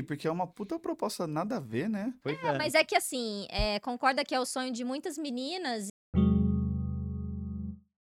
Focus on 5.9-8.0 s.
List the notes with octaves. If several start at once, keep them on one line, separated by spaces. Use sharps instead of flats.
E2 C3 F#3 G#3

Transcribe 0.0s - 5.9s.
Porque é uma puta proposta nada a ver, né? Pois É, mas é que assim, é, concorda que é o sonho de muitas meninas